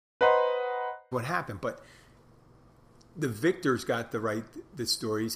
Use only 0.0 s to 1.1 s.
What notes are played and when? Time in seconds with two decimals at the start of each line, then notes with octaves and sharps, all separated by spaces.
0.21 B4 C5 D#5 F#5 A#5 C6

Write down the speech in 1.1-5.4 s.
what happened. But the victors got the right the stories,